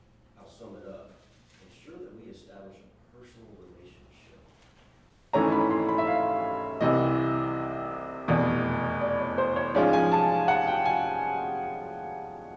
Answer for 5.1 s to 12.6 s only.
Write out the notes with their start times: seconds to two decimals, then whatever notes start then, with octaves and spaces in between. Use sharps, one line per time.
5.33 G#1 G#2 E3 A3 C#4 A#5
5.52 B5
5.70 C6
5.89 B5
5.98 E5
6.07 F5
6.81 C2 C3 E3 D#5
8.28 F1 E2 B2 D5
9.01 D5
9.20 C#5
9.38 C5
9.56 C#5
9.75 G#2 F3 G#3 C#4 F4 D5
9.93 G#5
10.12 A5
10.48 F#5
10.67 G5
10.85 G#5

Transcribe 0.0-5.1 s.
I'll sum it up. Ensure that we establish a personal relationship